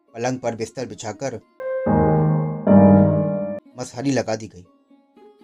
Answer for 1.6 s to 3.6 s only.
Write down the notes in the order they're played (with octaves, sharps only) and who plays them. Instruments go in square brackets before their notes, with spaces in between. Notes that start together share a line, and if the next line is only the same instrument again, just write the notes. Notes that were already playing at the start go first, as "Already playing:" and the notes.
Already playing: [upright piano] C5
D#2 D#3 G#3
G2 D#3 G#3 D5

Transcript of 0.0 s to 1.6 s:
पलंग पर बिस्तर बिछाकर